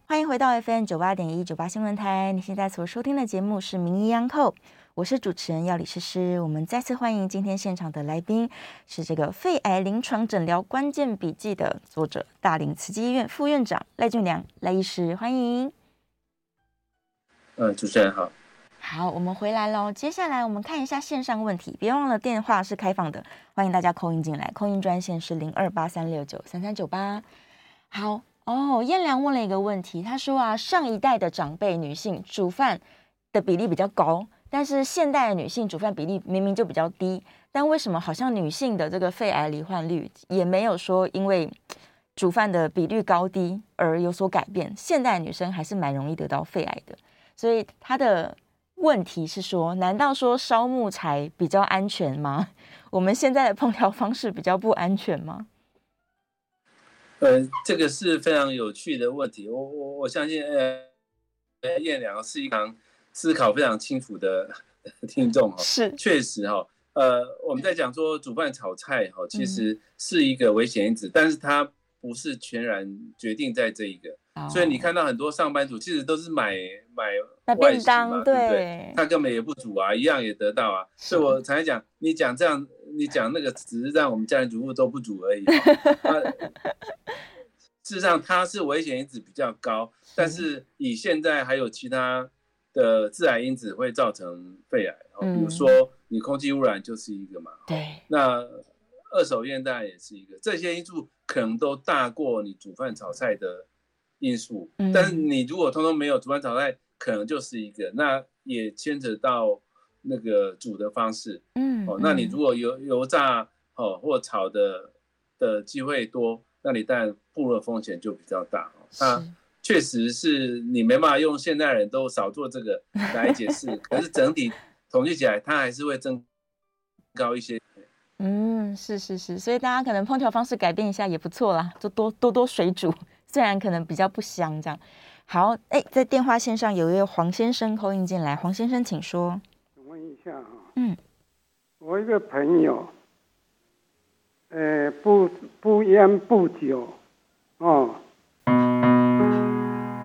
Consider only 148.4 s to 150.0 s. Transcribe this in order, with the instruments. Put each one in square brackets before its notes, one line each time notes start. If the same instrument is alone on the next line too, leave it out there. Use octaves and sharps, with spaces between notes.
[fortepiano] B2
B2
G#3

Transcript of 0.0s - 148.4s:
欢迎回到 FM 九八点一九八新闻台。你现在所收听的节目是《名医央叩》，我是主持人药理诗诗。我们再次欢迎今天现场的来宾，是这个《肺癌临床诊疗关键笔记》的作者，大林慈济医院副院长赖俊良赖医师，欢迎。嗯，主持人好。好，我们回来喽。接下来我们看一下线上问题，别忘了电话是开放的，欢迎大家扣音进来。call in 专线是零二八三六九三三九八。好哦，燕良问了一个问题，他说啊，上一代的长辈女性煮饭的比例比较高，但是现代的女性煮饭比例明明就比较低，但为什么好像女性的这个肺癌罹患率也没有说因为煮饭的比率高低而有所改变？现代女生还是蛮容易得到肺癌的，所以她的。问题是说，难道说烧木材比较安全吗？我们现在的烹调方式比较不安全吗？呃，这个是非常有趣的问题。我我我相信，呃，燕良是一个思考非常清楚的听众哈。是，确实哈。呃，我们在讲说煮饭炒菜哈，其实是一个危险因子，嗯，但是它不是全然决定在这一个。所以你看到很多上班族其实都是买买外食嘛，对不对？他根本也不煮啊，一样也得到啊。所以我常常讲，你讲这样，你讲那个只是让我们家庭主妇都不煮而已。事实上，它是危险因子比较高，但是以现在还有其他的致癌因子会造成肺癌，哦比如说你空气污染就是一个嘛。对。那二手烟当然也是一个，这些因素可能都大过你煮饭炒菜的。因素，但是你如果通通没有煮饭炒菜，可能就是一个，那也牵扯到那个煮的方式，嗯，哦，那你如果油油炸哦或炒的的机会多，那你当然暴露风险就比较大哦。那确实是你没办法用现代人都少做这个来解释，可是整体统计起来，它还是会增高一些。嗯，是是是，所以大家可能烹调方式改变一下也不错啦，就多多多水煮。虽然可能比较不香，这样好。哎，在电话线上有一位黄先生 call in 进来，黄先生请说。请问一下啊，嗯，我一个朋友，呃，不不烟不酒，哦，